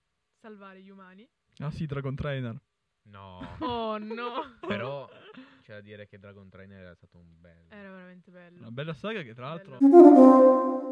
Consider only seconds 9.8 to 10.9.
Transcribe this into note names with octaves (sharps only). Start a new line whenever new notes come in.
C#4
F4
D#4
D4
C4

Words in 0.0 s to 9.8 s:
salvare gli umani. Ah sì, Dragon Trainer. No. Oh no! Però c'è da dire che Dragon Trainer era stato un bel... Era veramente bello. Una bella saga che tra l'altro...